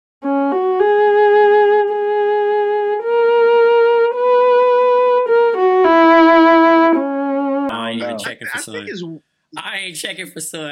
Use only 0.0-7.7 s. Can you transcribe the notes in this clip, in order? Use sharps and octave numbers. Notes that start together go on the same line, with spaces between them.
C#4
F#4
G#4
G#4
A#4
B4
A#4
F#4
E4
C#4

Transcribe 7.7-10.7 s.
I I ain't even checking for I son. I ain't checking for son.